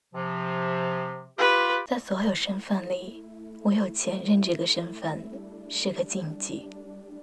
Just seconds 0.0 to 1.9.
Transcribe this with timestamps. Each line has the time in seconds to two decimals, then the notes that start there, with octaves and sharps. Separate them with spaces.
0.14 C3 F3
1.38 F4 G4 B4